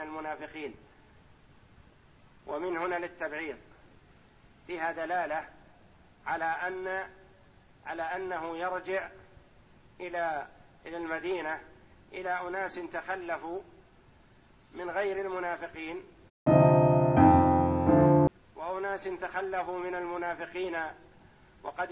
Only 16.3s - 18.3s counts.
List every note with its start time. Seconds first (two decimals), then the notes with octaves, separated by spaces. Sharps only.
16.46 D2 C3 F3 D#5
17.16 F2 D#3 G5
17.87 D2 D3 F3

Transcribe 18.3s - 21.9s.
وأناس تخلفوا من المنافقين وقد